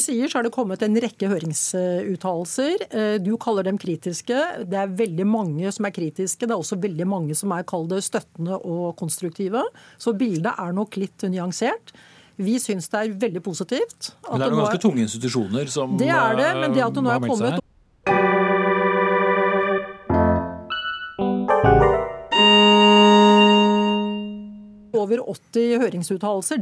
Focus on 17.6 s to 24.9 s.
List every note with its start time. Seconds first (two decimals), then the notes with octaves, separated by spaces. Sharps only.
18.07 F#3 G3 G4 B4 D5 G5 D#7
20.09 F2 A3 D#5
20.70 E6 F#6
21.19 G3 B3
21.48 G#4 A4 C5 D5 G5
21.63 A1 C#3 G#3 F#4 G4 F#5
21.79 G4 A#4 B4 D5 A#5 C6
21.94 E5
22.32 G#3 A#5